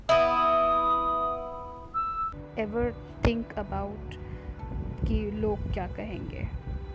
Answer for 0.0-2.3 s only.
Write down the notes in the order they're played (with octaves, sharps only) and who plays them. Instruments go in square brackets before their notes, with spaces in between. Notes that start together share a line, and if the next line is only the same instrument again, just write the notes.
[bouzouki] B3 E4 [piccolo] D#6
[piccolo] E6